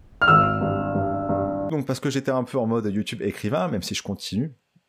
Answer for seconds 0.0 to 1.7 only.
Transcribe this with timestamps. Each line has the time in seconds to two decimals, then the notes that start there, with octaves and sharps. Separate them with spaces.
0.22 F6
0.28 G#1 E6
0.61 G2
0.94 G2
1.29 G2